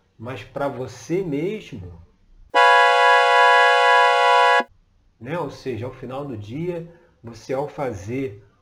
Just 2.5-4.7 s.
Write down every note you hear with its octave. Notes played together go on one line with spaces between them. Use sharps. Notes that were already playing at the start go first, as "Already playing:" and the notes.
B4 C#5 F5 G#5 B5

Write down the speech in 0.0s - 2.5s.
mas para você mesmo,